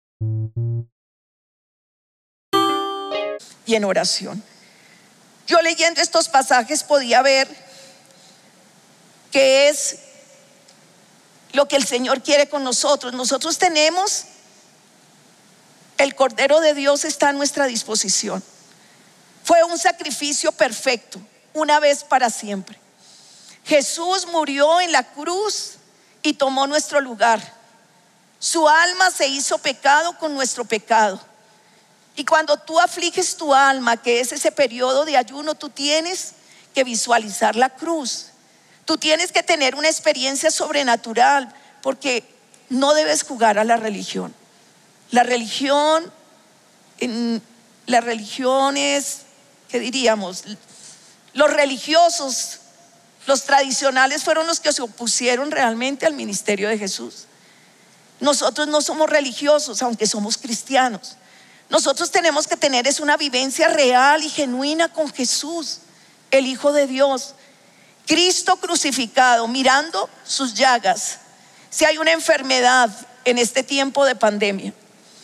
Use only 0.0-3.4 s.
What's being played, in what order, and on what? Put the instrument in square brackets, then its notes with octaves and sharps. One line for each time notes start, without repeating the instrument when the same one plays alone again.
[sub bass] A2
A#2
[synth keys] E4 [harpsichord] G4
[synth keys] D4
G#4 C#5 D#5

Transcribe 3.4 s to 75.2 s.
y en oración. Yo leyendo estos pasajes podía ver que es lo que el Señor quiere con nosotros. Nosotros tenemos, el Cordero de Dios está a nuestra disposición. Fue un sacrificio perfecto, una vez para siempre. Jesús murió en la cruz y tomó nuestro lugar. Su alma se hizo pecado con nuestro pecado. Y cuando tú afliges tu alma, que es ese periodo de ayuno, tú tienes que visualizar la cruz. Tú tienes que tener una experiencia sobrenatural porque no debes jugar a la religión. La religión, la religión es, ¿qué diríamos? Los religiosos, los tradicionales fueron los que se opusieron realmente al ministerio de Jesús. Nosotros no somos religiosos, aunque somos cristianos. Nosotros tenemos que tener es una vivencia real y genuina con Jesús, el Hijo de Dios. Cristo crucificado, mirando sus llagas. Si hay una enfermedad en este tiempo de pandemia,